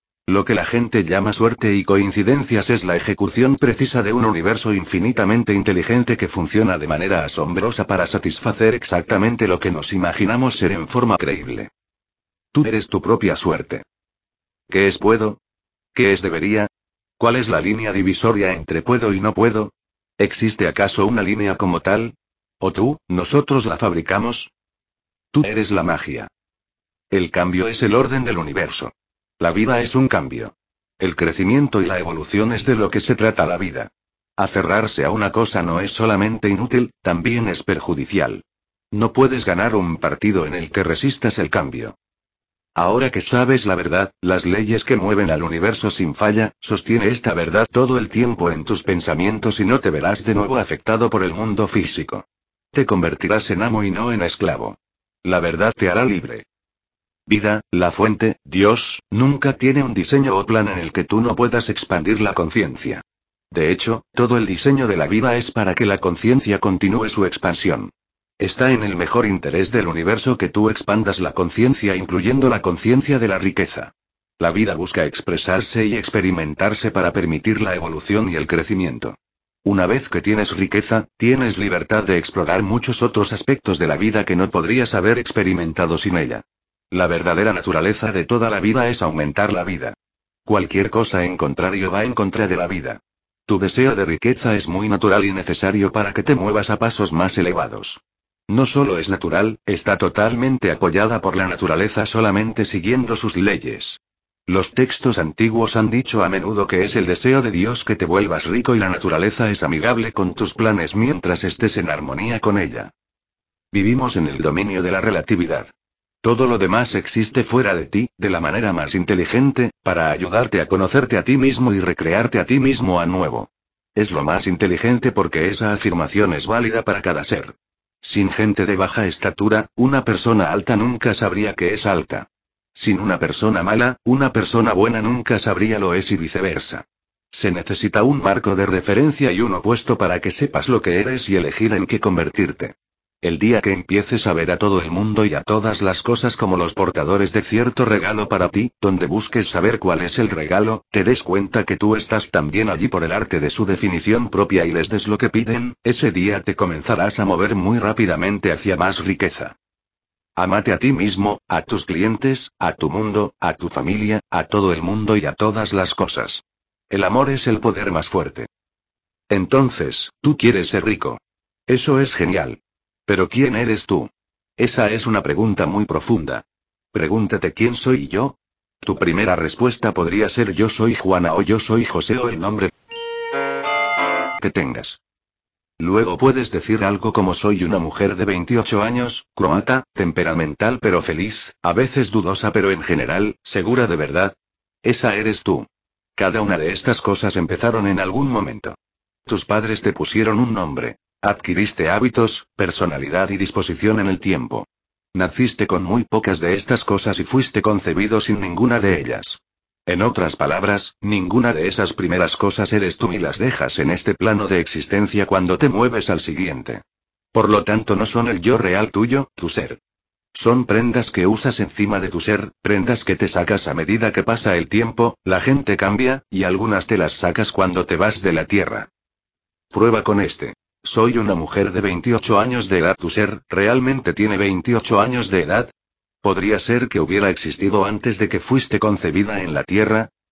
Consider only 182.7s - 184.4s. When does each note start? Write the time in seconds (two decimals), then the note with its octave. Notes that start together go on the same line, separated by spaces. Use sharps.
182.91 A#4 F7 G7
183.32 C#3
183.63 G#3 A3 D4 F5 A5 D#6 F#7
183.97 F2 C4 C#4 E4 D6